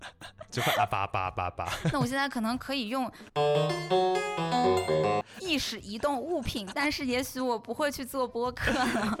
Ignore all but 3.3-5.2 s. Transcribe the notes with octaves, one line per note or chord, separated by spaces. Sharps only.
D3
D#3
F4
F#3
G#4
E3
B3
F#2
F5
D#2
G#2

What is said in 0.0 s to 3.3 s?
就会啊叭叭叭叭。那我现在可能可以用